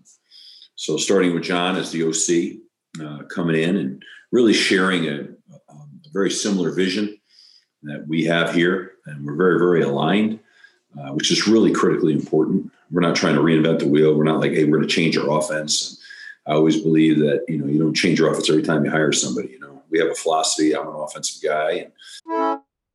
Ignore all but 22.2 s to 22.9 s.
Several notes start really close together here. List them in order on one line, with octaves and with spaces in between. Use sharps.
E4 A4 C#4